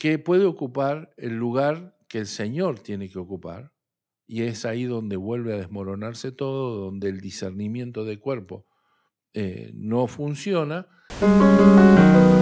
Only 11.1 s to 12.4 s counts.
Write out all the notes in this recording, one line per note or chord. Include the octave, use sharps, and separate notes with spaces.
G3 G#3
C#4
G3 G#3
F#4
D#3 F#3
B3